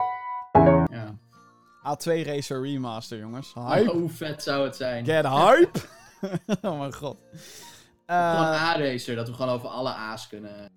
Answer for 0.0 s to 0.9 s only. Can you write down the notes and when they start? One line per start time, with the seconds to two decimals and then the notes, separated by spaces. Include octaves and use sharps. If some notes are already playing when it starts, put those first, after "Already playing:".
Already playing: F#5 B5
0.55 E2 C#3 E3 E5 G#5
0.66 C#5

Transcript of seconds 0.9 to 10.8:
Ja. A2 Racer Remaster, jongens. Hype. Hoe vet zou het zijn? Get hype. oh mijn god. Eh, Gewoon een A-racer, dat we gewoon over alle A's kunnen.